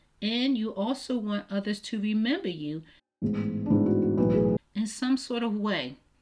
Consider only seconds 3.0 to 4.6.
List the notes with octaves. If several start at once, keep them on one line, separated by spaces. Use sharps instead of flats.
A1 G#2 G#3 B3
D4
A1 G#2 G#3 B3 E4
F#4
F#4
B1 A2 E3 B4
G#4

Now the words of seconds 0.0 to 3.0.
and you also want others to remember you